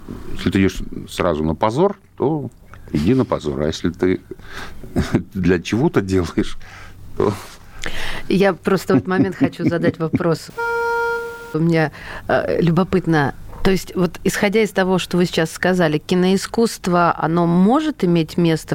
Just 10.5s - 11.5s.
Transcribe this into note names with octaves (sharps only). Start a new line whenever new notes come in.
A#4